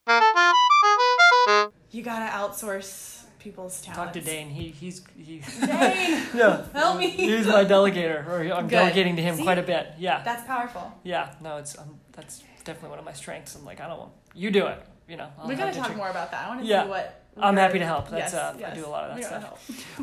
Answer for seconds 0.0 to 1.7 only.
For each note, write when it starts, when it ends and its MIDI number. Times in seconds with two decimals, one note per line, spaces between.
0.08 0.16 58
0.20 0.30 69
0.36 0.52 65
0.53 0.67 83
0.70 0.81 86
0.83 0.93 68
0.98 1.13 71
1.19 1.28 77
1.31 1.43 71
1.47 1.60 56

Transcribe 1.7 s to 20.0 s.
you gotta outsource people's talents. Talk to Dane. He he's he. Dane, yeah, help me. He's my delegator, or I'm Good. delegating to him See? quite a bit. Yeah, That's powerful. yeah. No, it's um, that's definitely one of my strengths. I'm like, I don't want you do it. You know, I'll we gotta talk check- more about that. I want to Yeah. see what. I'm happy to help. That's, yes, uh, I yes. do a lot of that We stuff.